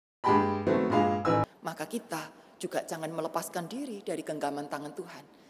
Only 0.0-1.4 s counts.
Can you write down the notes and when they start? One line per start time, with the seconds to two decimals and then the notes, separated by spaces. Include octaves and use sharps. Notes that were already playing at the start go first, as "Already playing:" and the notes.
0.24 G2 G#3 G4 G5 A5 B5
0.67 D#3 F#3 A3 B3 C4
0.90 G2 A#2 G#3 F5
1.25 A1 D#3 B4 G#5 E6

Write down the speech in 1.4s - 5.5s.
Maka kita juga jangan melepaskan diri dari genggaman tangan Tuhan.